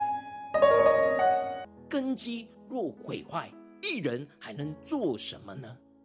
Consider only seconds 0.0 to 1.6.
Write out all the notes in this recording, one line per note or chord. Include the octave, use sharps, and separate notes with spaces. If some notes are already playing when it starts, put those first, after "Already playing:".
Already playing: G#5
D#5
C#5
A#4
C#5
D#5
F#5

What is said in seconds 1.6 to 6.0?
根基若毁坏，一人还能做什么呢？